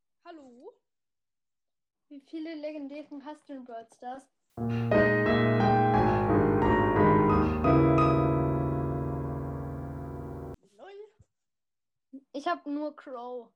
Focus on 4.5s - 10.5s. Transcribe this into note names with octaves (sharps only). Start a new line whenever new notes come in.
A#2
G#3 D#4 D#5
A#2 E5
G#3 D#4 G5
G#1 G#5
G2 D#3 G#3 D#4
G#1 A#5
G2 D#3 G#3 D#4 B5
D#2 D#6
C#3 E3 A#3 E4 D#6
D#6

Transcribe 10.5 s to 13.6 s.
Null. Ich habe nur Crow.